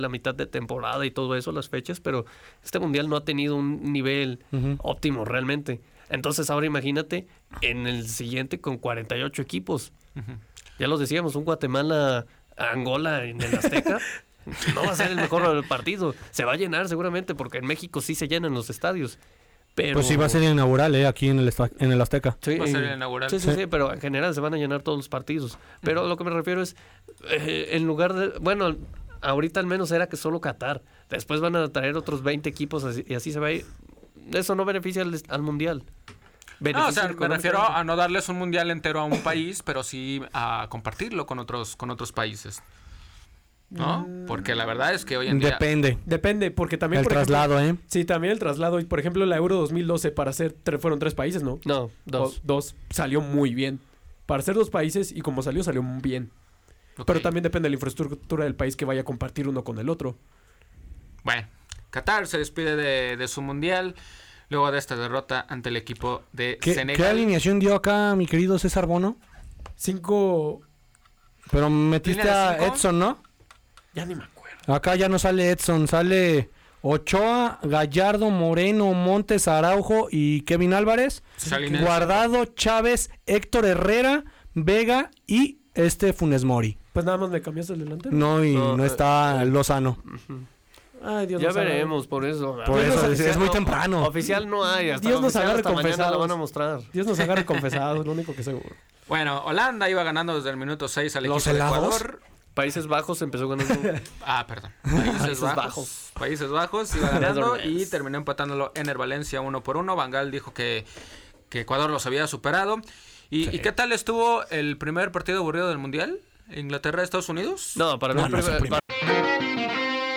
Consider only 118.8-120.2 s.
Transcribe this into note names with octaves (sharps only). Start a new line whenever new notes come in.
C4
D#3
F3 D#4 F#4 A#4
C#4
C4
A#3
A#3
C4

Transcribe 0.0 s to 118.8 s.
a mitad de temporada y todo eso, las fechas, pero este mundial no ha tenido un nivel óptimo realmente. Entonces ahora imagínate en el siguiente con 48 equipos. Ya lo decíamos, un Guatemala Angola en el Azteca. no va a ser el mejor partido. Se va a llenar seguramente porque en México sí se llenan los estadios. Pero... Pues sí, va a ser inaugural, ¿eh? Aquí en el, en el Azteca. Sí, Va a ser eh, el inaugural. Sí, sí, Sí. sí, pero en general se van a llenar todos los partidos. Pero a lo que me refiero es, eh, en lugar de, bueno, ahorita al menos era que solo Qatar. Después van a traer otros 20 equipos así- y así se va a ir. Eso no beneficia al, al mundial. No, o sea, me refiero a no darles un mundial entero a un país, pero sí a compartirlo con otros, con otros países. ¿No? Porque la verdad es que hoy en día. Depende. Depende, porque también. El por ejemplo- traslado, ¿eh? sí, también el traslado. Y por ejemplo, la Euro 2012 para hacer. tre- fueron tres países, ¿no? No, dos. O dos. Salió muy bien. Para ser dos países y como salió, salió muy bien. Pero también depende de la infraestructura del país que vaya a compartir uno con el otro. Bueno, Qatar se despide de, de su mundial luego de esta derrota ante el equipo de ¿Qué, Senegal. qué alineación dio acá mi querido César Bono? Cinco... Pero metiste ¿Línea de a? Edson, ¿no? Ya ni me acuerdo. Acá ya no sale Edson, sale Ochoa, Gallardo, Moreno, Montes, Araujo y Kevin Álvarez. Guardado, Chávez, Héctor Herrera, Vega y este Funes Mori. Pues nada más me cambiaste el delantero. No, y No, no, eh, está Lozano. Ay, Dios Ya nos veremos, por eso. Por Dios eso, es, es muy no, temprano. Oficial no hay. Hasta Dios nos agarre hasta mañana la confesados. van a mostrar. Dios nos agarre confesados, lo único que seguro. Bueno, Holanda iba ganando desde el minuto 6 al ¿Los equipo de? Ecuador. Países Bajos empezó ganando. Ah, perdón. Países, Países Bajos. Bajos. Países Bajos iba ganando y terminó empatándolo Ener Valencia uno por uno. Bangal dijo que, que Ecuador los había superado. ¿Y, ¿y qué tal estuvo el primer partido aburrido del Mundial? ¿Inglaterra, Estados Unidos? No, para mí No, el no es el primer- primero.